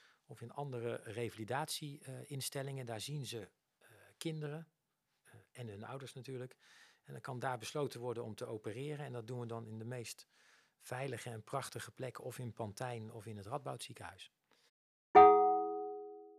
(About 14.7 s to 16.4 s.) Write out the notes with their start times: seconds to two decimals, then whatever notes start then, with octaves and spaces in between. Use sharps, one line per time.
15.15 E4 G#4 F#5 D#6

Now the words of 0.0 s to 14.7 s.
of in andere revalidatieinstellingen. daar zien ze eh, kinderen eh, en hun ouders natuurlijk. En dan kan daar besloten worden om te opereren. En dat doen we dan in de meest veilige en prachtige plekken, of in Pantijn of in het Radboud ziekenhuis.